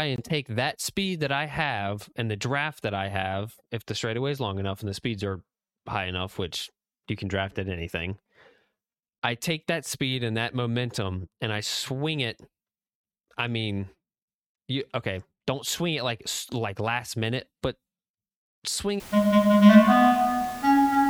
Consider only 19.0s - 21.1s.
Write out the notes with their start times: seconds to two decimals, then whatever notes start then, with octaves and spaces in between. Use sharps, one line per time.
19.13 G#3
19.32 G#3
19.50 G#3
19.61 G#3
19.69 A3
19.88 B3
20.63 C#4
20.92 C#4